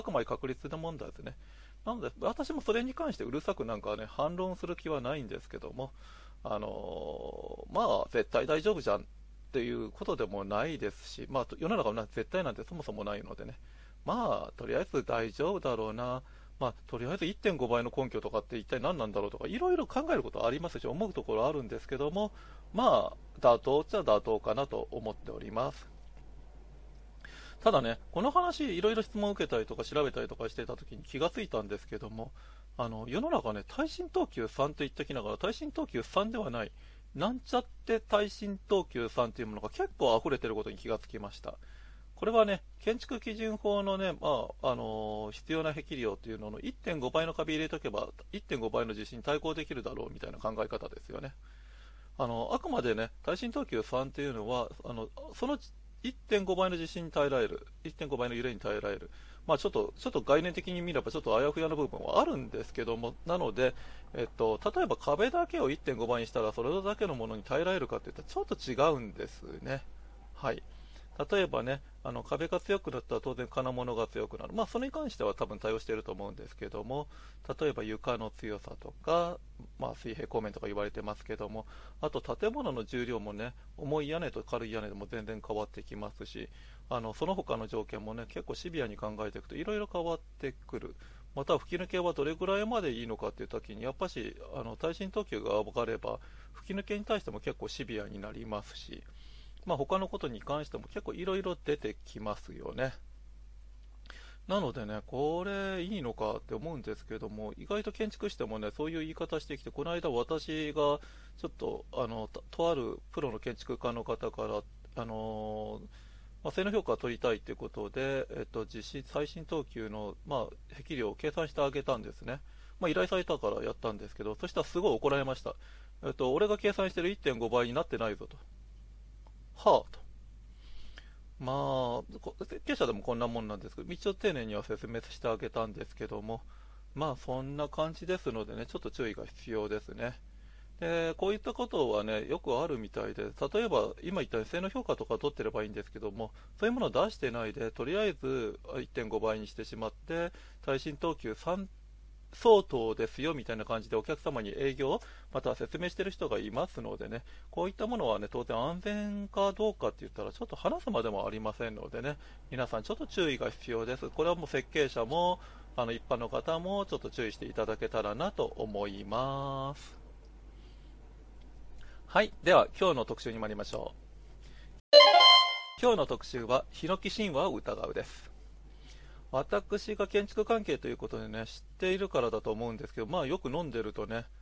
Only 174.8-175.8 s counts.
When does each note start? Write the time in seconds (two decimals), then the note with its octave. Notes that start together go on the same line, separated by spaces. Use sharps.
174.93 D5
175.00 C6
175.06 G#5
175.13 F5
175.20 C6